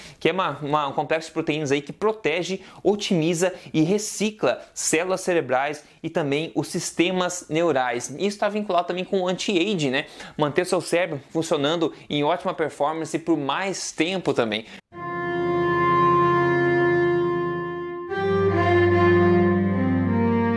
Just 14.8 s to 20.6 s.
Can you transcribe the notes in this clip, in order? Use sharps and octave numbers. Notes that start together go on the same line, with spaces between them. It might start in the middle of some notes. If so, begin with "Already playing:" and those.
F2 C#3 E3 F4
G2 F3 G4
F4
F4
C4
A#3